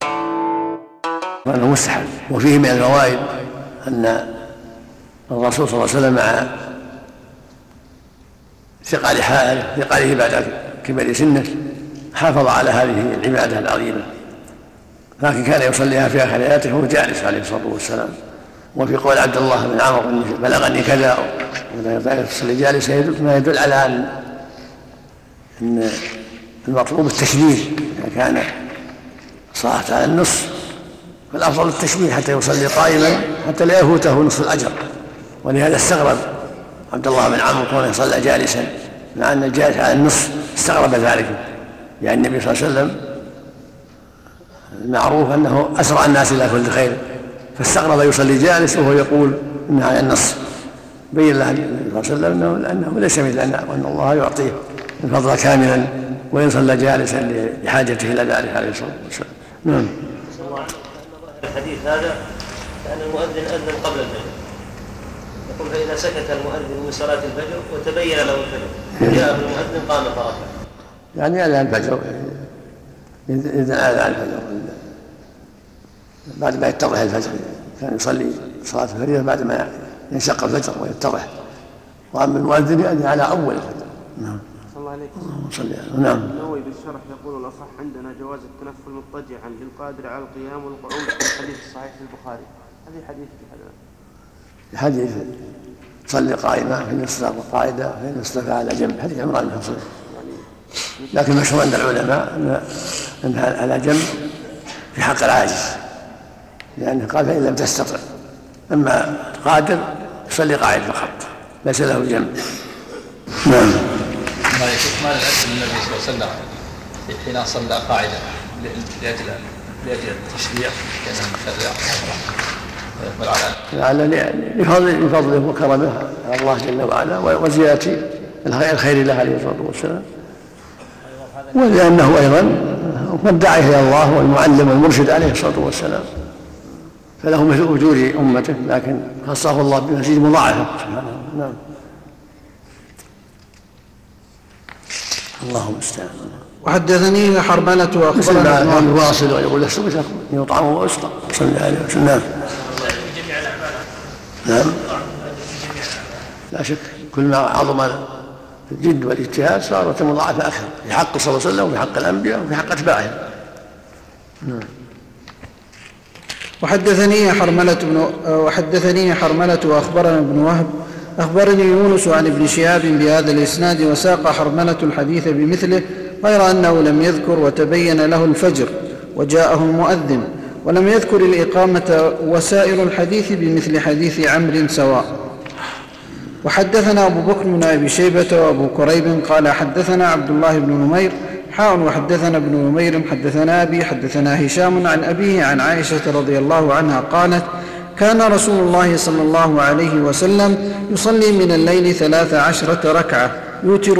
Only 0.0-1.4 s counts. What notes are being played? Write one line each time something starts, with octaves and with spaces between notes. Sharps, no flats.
A2 D3 E3 A3 E4
E3
F#3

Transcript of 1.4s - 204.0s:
وأنه مستحب. وفيه من الفوائد أن الرسول صلى الله عليه وسلم مع ثقل حاله ثقله بعد كبر سنه حافظ على هذه العبادة العظيمة. لكن كان يصليها في آخر حياته وهو جالس عليه الصلاة والسلام. وفي قول عبد الله بن إني بلغني كذا يصلي جالسا يدل ما يدل على إن المطلوب التشمير إذا كان صلاة على النصف فالأفضل التشمير حتى يصلي قائما حتى لا يفوته نصف الأجر. ولهذا استغرب عبد الله بن عمرو كونه صلى جالسا مع أن الجالس على النصف استغرب ذلك يعني النبي صلى الله عليه وسلم المعروف أنه أسرع الناس إلى كل خير فاستغرب يصلي جالس وهو يقول انه على النصف. بين له النبي صلى الله عليه وسلم أنه انه ليس مثلنا وان الله يعطيه الفضل كاملا وإن صلى جالسا لحاجته إلى ذلك عليه الصلاة والسلام. نعم. الحديث هذا كان المؤذن أذن قبل الفجر يقول فإذا سكت المؤذن من صلاة الفجر وتبين له الفجر. جاء بالمؤذن قام فركع. يعني أذان الفجر. إذا أذان الفجر. بعد ما يتضح الفجر. كان يصلي صلاة الفريضة بعد ما ينشق الفجر ويتضح. وأما المؤذن يأذن على أول الفجر. نعم. الله عليك صلي نعم. النووي بالشرح يقول الأصح عندنا جواز التنفل مضطجعا للقادر على القيام والقعود في الحديث الصحيح في البخاري. هذه حديث في هذا الحديث صلي قائمة فإن استطاع قاعدة فإن استطاع على جنب حديث عمران بن حصين لكن مشهور عند العلماء أن أنها على جنب في حق العاجز لأنه قال فإن لم تستطع أما القادر يصلي قاعد فقط ليس له جنب. نعم. ما ما العلم النبي صلى الله عليه وسلم حين صلى قاعدا لاجل لأجل التشريع كانه مشرع. لعل لفضل لفضله وكرمه على الله جل وعلا وزيادة الخير له عليه الصلاة والسلام. ولأنه أيضا هو الداعي إلى الله والمعلم والمرشد عليه الصلاة والسلام. فله مثل أجور أمته لكن خصه الله بمزيد مضاعفة. سبحانه نعم. الله المستعان وحدثني حرملة مثل ما وأخبرنا يواصل ويقول لست يطعم ويسقى صلى عليه وسلم. نعم. لا شك. كل ما عظم الجد والاجتهاد صارت مضاعفة أكثر. في حق صلى الله عليه وسلم وفي حق الأنبياء وفي حق أتباعهم. نعم. وحدثني حرملة بن وحدثني حرملة وأخبرنا ابن وهب. أخبرني يونس عن ابن شهاب بهذا الإسناد وساق حرملة الحديث بمثله غير أنه لم يذكر وتبين له الفجر وجاءه المؤذن ولم يذكر الإقامة وسائر الحديث بمثل حديث عمرو سواء. وحدثنا أبو بكر بن أبي شيبة وأبو كريب قال حدثنا عبد الله بن نمير حاء وحدثنا ابن نمير حدثنا أبي حدثنا هشام عن أبيه عن عائشة رضي الله عنها قالت كان رسول الله صلى الله عليه وسلم يصلي من الليل ثلاث عشرة ركعة يوتر